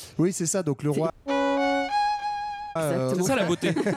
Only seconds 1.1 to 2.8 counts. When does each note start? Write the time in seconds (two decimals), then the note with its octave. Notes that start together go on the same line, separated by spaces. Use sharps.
1.28 C#4 B4
1.59 F#5
1.91 G#5
2.22 G#5